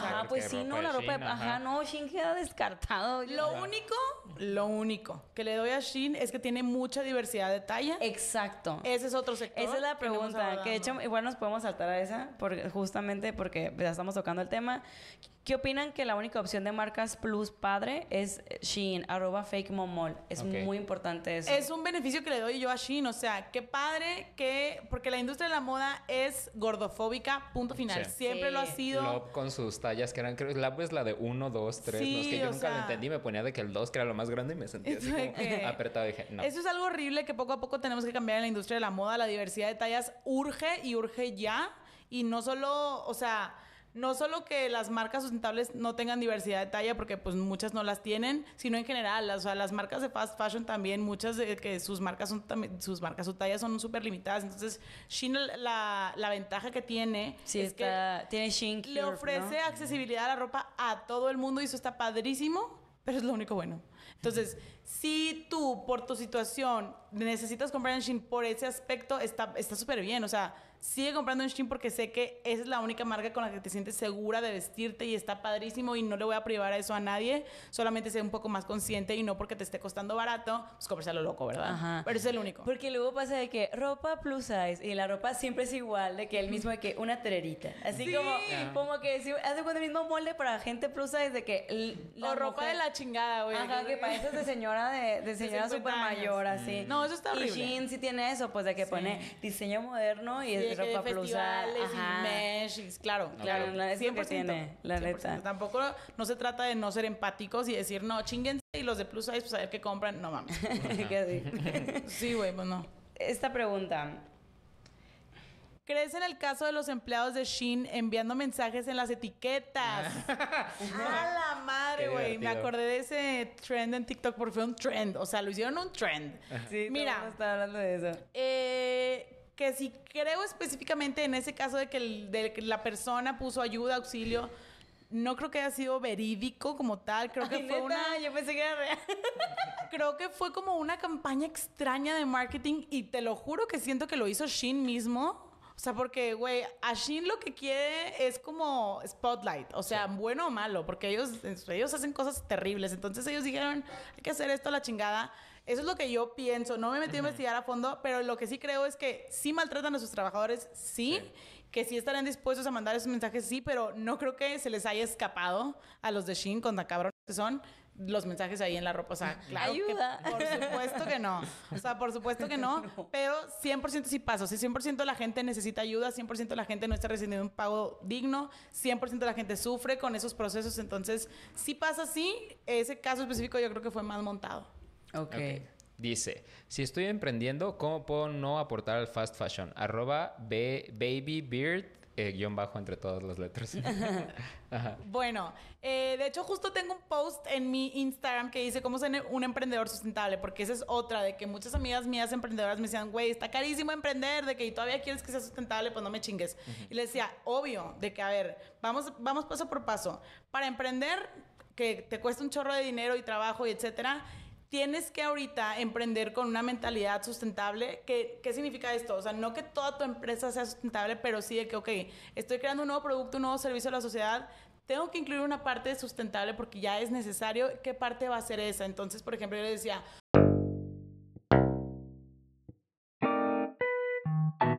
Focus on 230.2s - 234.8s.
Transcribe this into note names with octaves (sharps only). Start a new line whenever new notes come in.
G1
C2
A3 C4 D#4 A#4 D5
B4
D#3
A#2 D#3 B3 F#4 E5 A5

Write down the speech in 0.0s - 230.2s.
Ajá, pues que sí, no, la ropa de... Shein, Ajá, no, Shein queda descartado. Lo único, lo único que le doy a Shein es que tiene mucha diversidad de talla. Exacto. Ese es otro sector. Esa es la pregunta, que de hecho igual nos podemos saltar a esa, porque, justamente porque ya estamos tocando el tema. ¿Qué opinan que la única opción de marcas plus padre es Shein, arroba fake momol? Es muy importante eso. Es un beneficio que le doy yo a Shein, o sea, qué padre que, porque la industria de la moda es gordofóbica, punto final. Sí. Siempre Sí. lo ha sido. Love con sus tallas que eran, creo, la es la de 1, 2, 3. Sí, no, es que yo nunca lo sea- entendí, me ponía de que el 2 que era lo más grande y me sentía así como apretado. Dije, no. Eso es algo horrible que poco a poco tenemos que cambiar en la industria de la moda. La diversidad de tallas urge y urge ya. Y no solo, o sea, no solo que las marcas sustentables no tengan diversidad de talla, porque pues muchas no las tienen, sino en general, o sea, las marcas de fast fashion también, muchas de que sus marcas son también, sus marcas, sus tallas son súper limitadas. Entonces, Shein la, la ventaja que tiene Sí, es que tiene Shein le ofrece ¿no? accesibilidad a la ropa a todo el mundo y eso está padrísimo, pero es lo único bueno. Entonces, si tú por tu situación necesitas comprar en Shein por ese aspecto, está está súper bien. O sea, sigue comprando en Shein porque sé que esa es la única marca con la que te sientes segura de vestirte y está padrísimo y no le voy a privar a eso a nadie. Solamente sé un poco más consciente y no porque te esté costando barato, pues comprarse a lo loco, ¿verdad? Ajá. Pero es el único. Porque luego pasa de que ropa plus size y la ropa siempre es igual, de que el mismo de que una tererita. Así Sí. como, como que si hace con el mismo molde para gente plus size de que la o ropa mujer- de la chingada, güey. Ajá, que pareces de señora de, de señora 50 super años. mayor, así. No, eso está Y horrible. Shein sí tiene eso, pues de que Sí. pone diseño moderno y Sí, es ropa plus size. festivales Ajá. y mesh, y- claro, Claro, claro, la- es lo que tiene, la 100%. neta. Tampoco no se trata de no ser empáticos y decir, no, chinguense y los de plus size, pues a ver qué compran, no mames. Sí, güey, pues no. Esta pregunta. ¿Crees en el caso de los empleados de Shein enviando mensajes en las etiquetas? ¡A la madre, güey! Me acordé de ese trend en TikTok porque fue un trend. O sea, lo hicieron un trend. Sí, Mira, está hablando de eso. Eh, que si creo específicamente en ese caso de que, el- de que la persona puso ayuda, auxilio, no creo que haya sido verídico como tal. Creo que Ay, fue neta, una. yo pensé que era real. Creo que fue como una campaña extraña de marketing y te lo juro que siento que lo hizo Shein mismo. O sea, porque, güey, a Shein lo que quiere es como spotlight, o sea, bueno o malo, porque ellos, ellos hacen cosas terribles. Entonces ellos dijeron, hay que hacer esto a la chingada. Eso es lo que yo pienso. No me metí a investigar a fondo, pero lo que sí creo es que sí maltratan a sus trabajadores, sí, que sí estarán dispuestos a mandar esos mensajes, sí, pero no creo que se les haya escapado a los de Shein con cabrones que son los mensajes ahí en la ropa. O sea, claro que Ayuda. por supuesto que no. O sea, por supuesto que no. Pero 100% sí pasa. O sea, 100% la gente necesita ayuda, 100% la gente no está recibiendo un pago digno, 100% la gente sufre con esos procesos. Entonces, sí pasa así. Ese caso específico yo creo que fue más montado. Ok. Ok. Dice, si estoy emprendiendo, ¿cómo puedo no aportar al fast fashion? Arroba B- baby beard, eh, guion bajo entre todas las letras. Ajá. Bueno, eh, de hecho justo tengo un post en mi Instagram que dice cómo ser un emprendedor sustentable, porque esa es otra, de que muchas amigas mías emprendedoras me decían, güey, está carísimo emprender, de que y todavía quieres que sea sustentable, pues no me chingues. Y les decía, obvio, de que a ver, vamos, vamos paso por paso. Para emprender, que te cuesta un chorro de dinero y trabajo y etcétera, tienes que ahorita emprender con una mentalidad sustentable. ¿Qué, ¿Qué significa esto? O sea, no que toda tu empresa sea sustentable, pero sí de que, ok, estoy creando un nuevo producto, un nuevo servicio a la sociedad. Tengo que incluir una parte sustentable porque ya es necesario. ¿Qué parte va a ser esa? Entonces, por ejemplo, yo le decía,